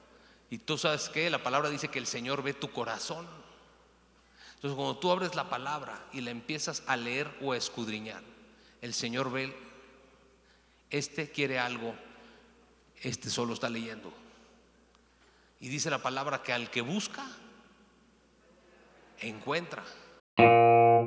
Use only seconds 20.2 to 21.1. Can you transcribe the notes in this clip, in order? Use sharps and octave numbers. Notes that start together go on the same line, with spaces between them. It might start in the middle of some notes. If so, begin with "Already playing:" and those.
A#2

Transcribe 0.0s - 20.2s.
Y tú sabes que la palabra dice que el Señor ve tu corazón. Entonces cuando tú abres la palabra y la empiezas a leer o a escudriñar, el Señor ve, este quiere algo, este solo está leyendo. Y dice la palabra que al que busca, encuentra.